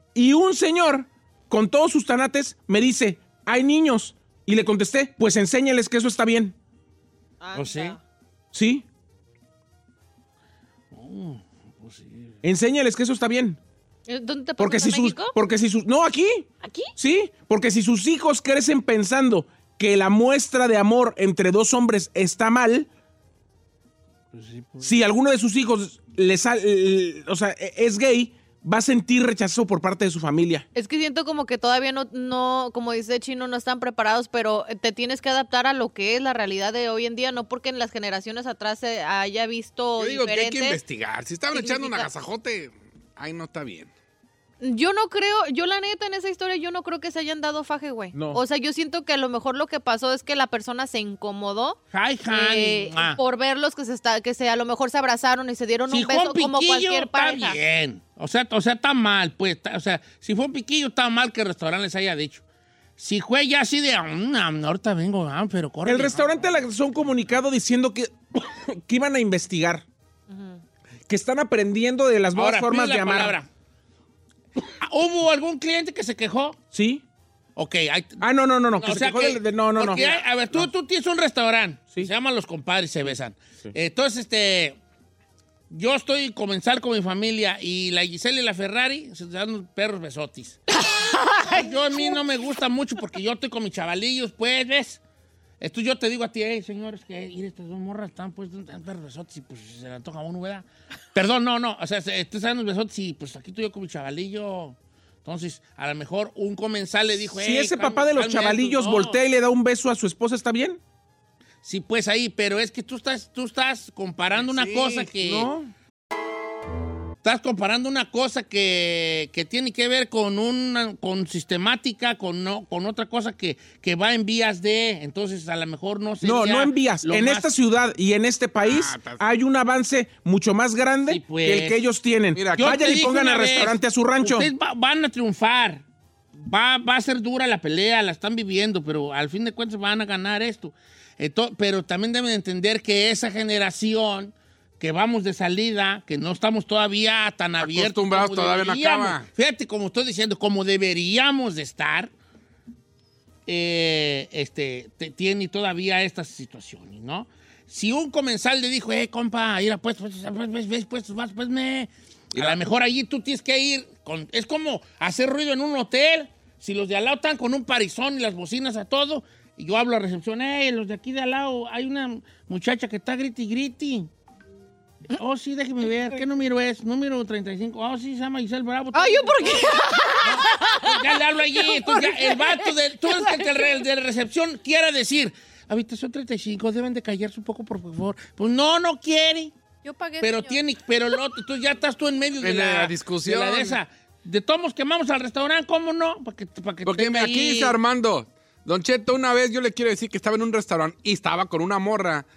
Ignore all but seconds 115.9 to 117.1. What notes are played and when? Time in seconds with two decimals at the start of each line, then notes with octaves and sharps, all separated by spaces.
116.11 A3 E4 G#4 E5 C6
116.62 E2 D4